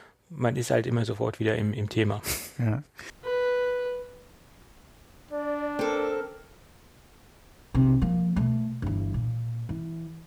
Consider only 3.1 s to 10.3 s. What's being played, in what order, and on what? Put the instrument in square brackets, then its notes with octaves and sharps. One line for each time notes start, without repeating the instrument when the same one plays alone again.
[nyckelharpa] B4
[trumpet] D4 [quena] D5
[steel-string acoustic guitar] C4 A4 [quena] A#4
[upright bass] B1 C3
F3 A#3
B2 A3
G1 E3
A#2
E3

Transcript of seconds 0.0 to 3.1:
man ist halt immer sofort wieder im, im Thema. Ja.